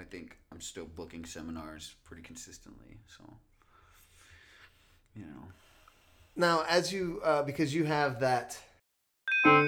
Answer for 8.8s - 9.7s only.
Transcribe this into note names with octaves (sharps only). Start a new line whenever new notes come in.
G6 D#7
D3 C4 C#7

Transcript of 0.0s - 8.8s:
I think I'm still booking seminars pretty consistently. So, you know, now as you uh, because you have that